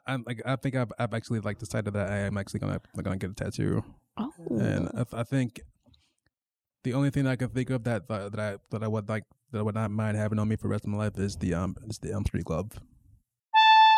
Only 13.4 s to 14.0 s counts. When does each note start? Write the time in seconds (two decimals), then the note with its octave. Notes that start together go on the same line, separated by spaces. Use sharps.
13.53 A5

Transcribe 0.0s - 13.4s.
I'm like. I think I've, I've actually like decided that I am actually gonna gonna get a tattoo, Oh. and I, I think the only thing I can think of that that I that I would like that I would not mind having on me for the rest of my life is the um is the Elm Street glove.